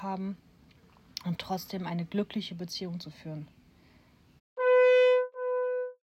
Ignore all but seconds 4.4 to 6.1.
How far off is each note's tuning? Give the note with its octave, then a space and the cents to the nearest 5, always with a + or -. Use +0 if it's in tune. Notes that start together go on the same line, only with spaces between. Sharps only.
B4 +30
B4 +20